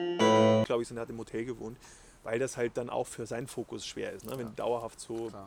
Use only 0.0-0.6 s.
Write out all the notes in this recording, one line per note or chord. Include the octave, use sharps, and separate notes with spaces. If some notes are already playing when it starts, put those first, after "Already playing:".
Already playing: F3
A2 B4